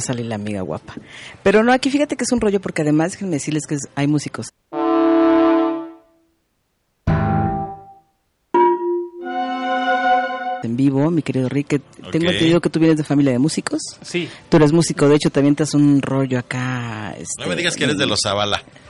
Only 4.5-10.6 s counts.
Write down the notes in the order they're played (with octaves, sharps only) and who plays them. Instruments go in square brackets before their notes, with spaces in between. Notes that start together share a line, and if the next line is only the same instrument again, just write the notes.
[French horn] D3 [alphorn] E4
[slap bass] G#1 E2 [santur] G3 E4
[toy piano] F4
[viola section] C4 F#5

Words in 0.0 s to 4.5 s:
salir la amiga guapa. Pero no, aquí fíjate que es un rollo, porque además, déjenme decirles que hay músicos